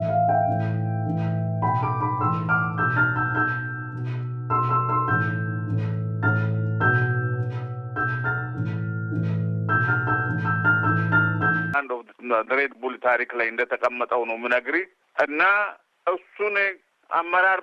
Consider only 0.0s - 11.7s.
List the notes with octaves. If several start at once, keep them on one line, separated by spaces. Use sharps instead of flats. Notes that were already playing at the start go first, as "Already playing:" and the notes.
Already playing: A2 E3 E5
F5
E5 G5
A2 E3
A2 E3
B2 G5 B5
B5 D6
B5 D6
A2 E3 C6 E6
D6 F6
B2 E6 G6
F6 A6
E6 G6
B2 E6 G6
B2
B2 C6 E6
C6 E6
C6 E6
A2 E3 E6 G6
A2 E3
A2 E3 F6 A6
B2 E6 G6
B2
B2 E6 G6
F6 A6
A2 E3
A2 E3
B2 E6 G6
F6 A6
E6 G6
A2 E3
E6 G6
F6 A6
A2 E3 E6 G6
F6 A6
A2 E3 E6 G6